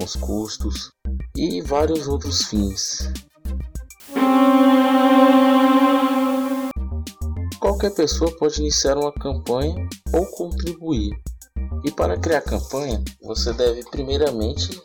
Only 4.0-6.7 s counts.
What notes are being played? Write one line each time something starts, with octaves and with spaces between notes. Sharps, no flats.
C4 C#4